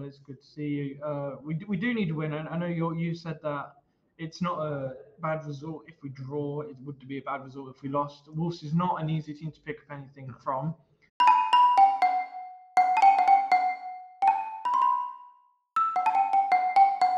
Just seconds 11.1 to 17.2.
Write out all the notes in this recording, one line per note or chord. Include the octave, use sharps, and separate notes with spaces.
B5
A5
B5
G5
F#5
F#5
A5
G5
F#5
G5
F#5
G5
A5
B5
C6
B5
E6
F#5
A5
G5
G5
F#5
G5
F#5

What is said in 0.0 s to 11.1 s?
It's good to see you. Uh, we, do- we do need to win, and I know you you said that it's not a bad result if we draw. It would be a bad result if we lost. Wolves is not an easy team to pick up anything from,